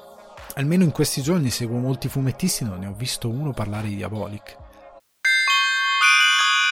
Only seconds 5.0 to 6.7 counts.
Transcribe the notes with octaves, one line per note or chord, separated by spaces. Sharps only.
G6 A6 C7
C#6 G7
D#6 F#6 D7 D#7
F#6 F#7
D#6 G#6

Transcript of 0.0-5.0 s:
almeno in questi giorni seguo molti fumettisti, non ne ho visto uno parlare di Diabolic.